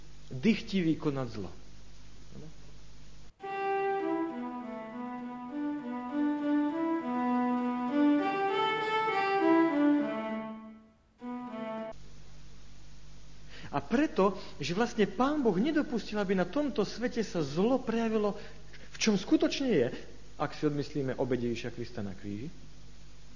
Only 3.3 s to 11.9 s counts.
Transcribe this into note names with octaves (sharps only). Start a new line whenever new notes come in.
G4
E4
B3
A3
B3
B3
D4
B3
D4
D4
E4
B3
B3
D4
G4
A4
A4
G4
E4
D4
A3
B3
A3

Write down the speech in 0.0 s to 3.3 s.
dychtiví konať zlo.